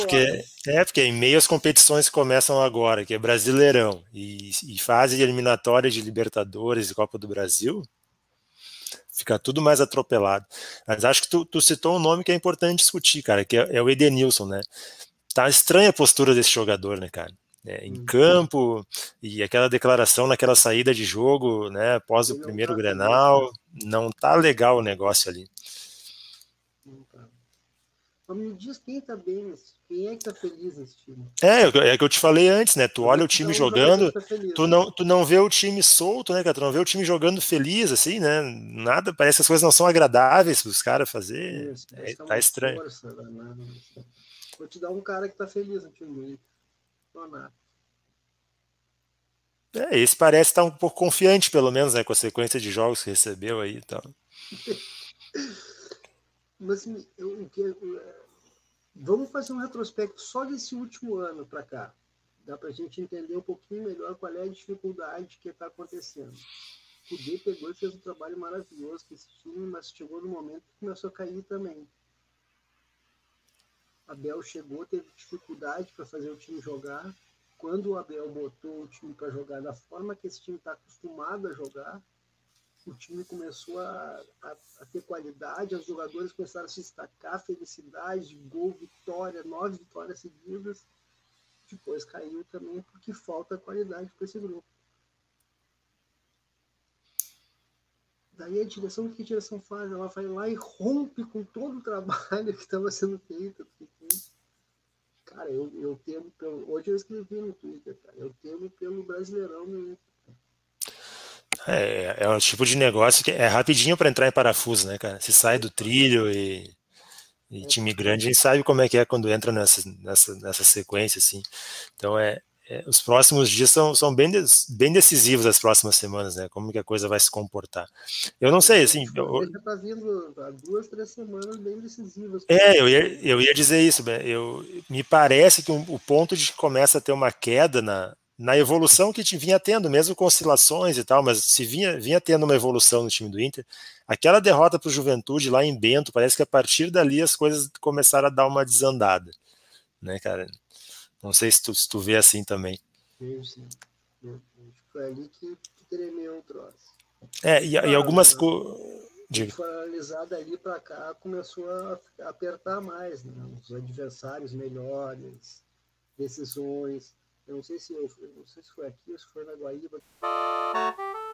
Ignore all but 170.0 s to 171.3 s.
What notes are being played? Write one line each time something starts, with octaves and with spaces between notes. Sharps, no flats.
F4 A4 D5 D#5
A3 F#4 C#5 A5 A#5
G4
A4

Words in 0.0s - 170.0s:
Porque, é, porque em meio às competições que começam agora, que é Brasileirão e, e fase de eliminatória de Libertadores e Copa do Brasil, fica tudo mais atropelado. Mas acho que tu, tu, citou um nome que é importante discutir, cara, que é, é o Edenilson, né? Tá estranha a postura desse jogador, né, cara? Né, em uhum. campo, e aquela declaração naquela saída de jogo, né, após o primeiro tá Grenal, não tá legal o negócio ali. Tá. Mas me diz quem tá bem, quem é que tá feliz nesse time? É, é que eu te falei antes, né? Tu olha o time jogando, tá feliz, tu, né? não, tu não vê o time solto, né, cara? Tu não vê o time jogando feliz, assim, né? Nada, parece que as coisas não são agradáveis para os caras fazer. Isso, é, tá estranho. Força, né? Vou te dar um cara que tá feliz no time Inter. É, esse parece estar tá um pouco confiante, pelo menos, né? Com a sequência de jogos que recebeu aí e tal. Mas eu, eu, vamos fazer um retrospecto só desse último ano para cá. Dá para a gente entender um pouquinho melhor qual é a dificuldade que está acontecendo. O D pegou e fez um trabalho maravilhoso com esse time, mas chegou no momento que começou a cair também. Abel chegou, teve dificuldade para fazer o time jogar. Quando o Abel botou o time para jogar da forma que esse time está acostumado a jogar, o time começou a, a, a, ter qualidade, os jogadores começaram a se destacar, felicidade, gol, vitória, nove vitórias seguidas. Depois caiu também porque falta qualidade para esse grupo. Daí a direção, o que a direção faz? Ela vai lá e rompe com todo o trabalho que estava sendo feito. Cara, eu, eu temo pelo. Hoje eu escrevi no Twitter, cara, eu temo pelo Brasileirão Inter. É, é um tipo de negócio que é rapidinho para entrar em parafuso, né, cara? Se sai do trilho e, e time grande, a gente sabe como é que é quando entra nessa, nessa, nessa sequência, assim. Então, é, é os próximos dias são, são bem, bem decisivos as próximas semanas, né? Como que a coisa vai se comportar. Eu não sei, assim... Eu, já tá vindo há duas, três semanas bem decisivas. É, eu ia, eu ia dizer isso, eu, me parece que o ponto de que começa a ter uma queda na, na evolução que vinha tendo, mesmo com oscilações e tal, mas se vinha, vinha tendo uma evolução no time do Inter, aquela derrota para o Juventude lá em Bento, parece que a partir dali as coisas começaram a dar uma desandada, né, cara? Não sei se tu, se tu vê assim também. Sim, sim. Foi ali que, tremeu o troço. É, e, e algumas coisas. Foi analisado ali para cá, começou a apertar mais, né? Os adversários melhores, decisões eu não sei se eu, não sei se foi aqui ou se foi na Guaíba